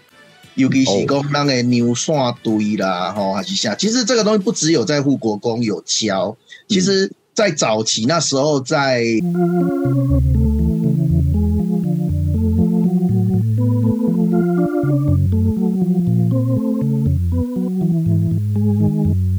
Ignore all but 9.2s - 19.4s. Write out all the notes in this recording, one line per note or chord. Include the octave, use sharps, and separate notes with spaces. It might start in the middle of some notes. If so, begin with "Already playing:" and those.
Already playing: F3
F4
C#4
C3
D2
A3
E3
C#3
E2
G#3
F3
D3
F2
A3
F3
F#3
A2
A2
B3
A3
F3
F4
D4
C#3
F#2
A3
F#3
F3
A#2
C4
A3
C#3
F2
B3
F#3
E3
G#2
G#2
G#3
D#3
F#2